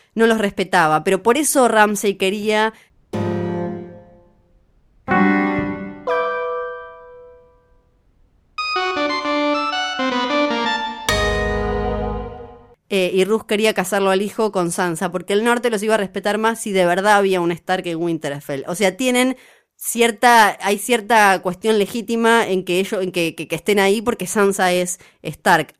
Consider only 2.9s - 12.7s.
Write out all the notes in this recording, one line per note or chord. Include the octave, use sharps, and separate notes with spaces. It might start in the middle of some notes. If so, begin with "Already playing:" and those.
F2 G#2 F3 G3
G3 C4 D4 F#4
B4 E5 D6 G6
D#6
F#4
D4
C6
D4
E6
F#5
C4
B3
D4
A#3
A5
G#1 D2 G#3 B3 A#4 D#5